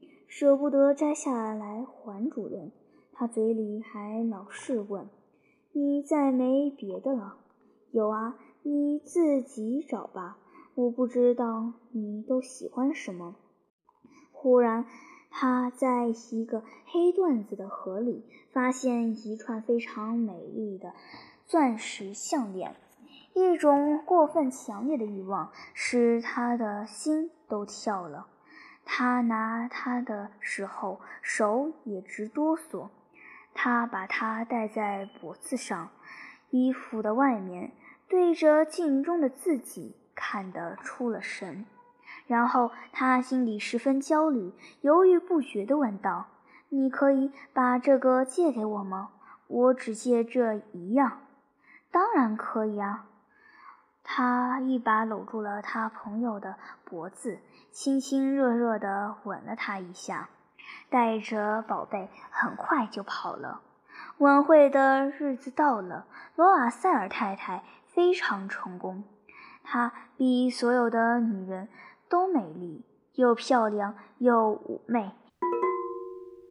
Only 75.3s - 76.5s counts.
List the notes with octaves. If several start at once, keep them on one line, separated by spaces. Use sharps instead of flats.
F4
A#4
F#4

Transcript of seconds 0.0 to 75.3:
舍不得摘下来还主人。他嘴里还老是问：“你再没别的了？”“有啊，你自己找吧。”“我不知道你都喜欢什么。”忽然。他在一个黑缎子的盒里发现一串非常美丽的钻石项链，一种过分强烈的欲望使他的心都跳了。他拿它的时候手也直哆嗦。他把它戴在脖子上，衣服的外面，对着镜中的自己看得出了神。然后他心里十分焦虑，犹豫不决地问道：“你可以把这个借给我吗？我只借这一样。”“当然可以啊！”他一把搂住了他朋友的脖子，亲亲热热地吻了他一下，带着宝贝很快就跑了。晚会的日子到了，罗瓦塞尔太太非常成功，她比所有的女人。都美丽，又漂亮又妩媚，